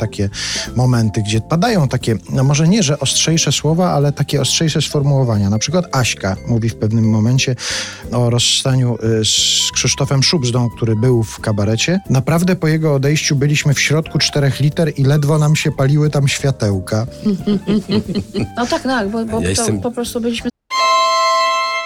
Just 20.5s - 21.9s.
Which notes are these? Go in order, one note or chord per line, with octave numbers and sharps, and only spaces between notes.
E5 C6